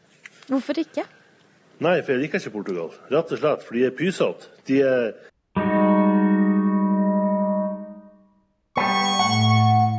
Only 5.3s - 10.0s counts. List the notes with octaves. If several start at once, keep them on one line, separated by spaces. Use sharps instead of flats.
G3 G#3 D#4 F#4
G3 B3 C#6
A2 F#5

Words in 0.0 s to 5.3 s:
Hvorfor ikke? Nei, for jeg liker ikke Portugal. Rett og slett. For de er pysete. De,